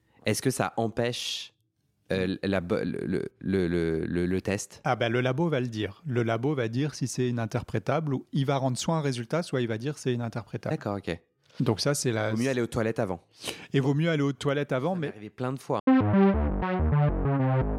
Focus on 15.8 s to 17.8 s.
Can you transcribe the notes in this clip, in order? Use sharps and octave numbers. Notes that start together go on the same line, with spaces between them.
C4
G#2
G3
D2
G1
F#3
D#2
D3
F#1
C#3
C3
G#1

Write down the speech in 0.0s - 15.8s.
Est-ce que ça empêche euh, la, le, le, le, le, test Ah ben le labo va le dire. Le labo va dire si c'est ininterprétable ou il va rendre soit un résultat, soit il va dire c'est ininterprétable. D'accord, ok. Donc ça c'est la. Vaut mieux aller aux toilettes avant. Et vaut mieux aller aux toilettes avant, mais arrivé plein de fois.